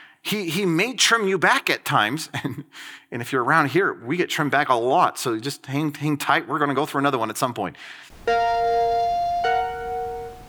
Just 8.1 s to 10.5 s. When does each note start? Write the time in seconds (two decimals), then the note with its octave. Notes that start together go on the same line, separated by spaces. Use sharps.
8.27 A#4 F5
9.44 A#4 F#5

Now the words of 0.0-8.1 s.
he, he may trim you back at times. And, and if you're around here, we get trimmed back a lot. So just hang, hang tight. We're going to go through another one at some point.